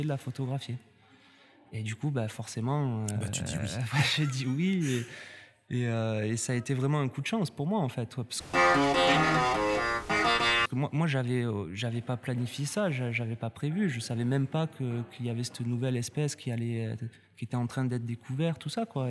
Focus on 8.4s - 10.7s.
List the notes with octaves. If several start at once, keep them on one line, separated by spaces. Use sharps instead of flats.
F2 F3
C#3
F2 F3
C#3
D#2 D#3
B2
G#2
A#2
G#2 G#3
A#2 A#3
A#2 A#3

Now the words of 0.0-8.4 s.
de la photographier? Et du coup, bah forcément, bah, tu dis oui. j'ai dit oui. Euh, et, ça a été vraiment un coup de chance pour moi en fait, parce